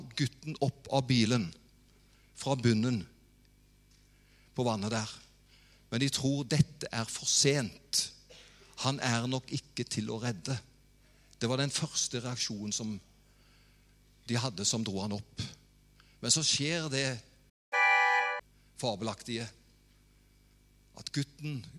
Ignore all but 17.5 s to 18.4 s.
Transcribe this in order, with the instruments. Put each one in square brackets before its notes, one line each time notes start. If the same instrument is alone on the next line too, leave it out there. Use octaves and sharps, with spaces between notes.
[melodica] B4 D5 G5 G#5